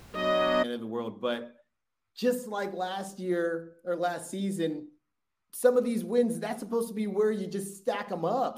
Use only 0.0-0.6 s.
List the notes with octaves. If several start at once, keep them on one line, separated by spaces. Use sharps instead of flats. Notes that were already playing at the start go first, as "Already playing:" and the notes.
F#3 B3 D4 D#5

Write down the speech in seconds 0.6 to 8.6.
end of the world, but just like last year or last season, some of these wins that's supposed to be where you just stack them up.